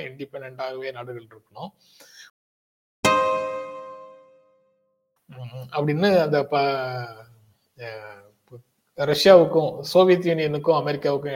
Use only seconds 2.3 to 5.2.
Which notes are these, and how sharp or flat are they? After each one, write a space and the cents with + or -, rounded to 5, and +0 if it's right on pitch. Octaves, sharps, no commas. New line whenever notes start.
C5 +5 D#5 +15